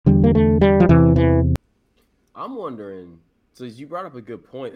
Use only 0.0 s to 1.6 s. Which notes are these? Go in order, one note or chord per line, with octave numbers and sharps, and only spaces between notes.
E2 D3 G3
A#3
A3
G3
F3
E2 C3 E3
E3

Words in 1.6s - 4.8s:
I'm wondering. So you brought up a good point.